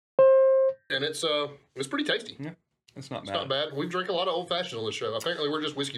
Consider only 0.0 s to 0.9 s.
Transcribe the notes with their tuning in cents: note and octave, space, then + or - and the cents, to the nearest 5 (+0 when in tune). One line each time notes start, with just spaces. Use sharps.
C5 +25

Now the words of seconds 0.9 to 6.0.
and it's uh, it's pretty tasty. It's not It's bad. not bad. We drink a lot of old fashions on this show. Apparently, we're just whiskey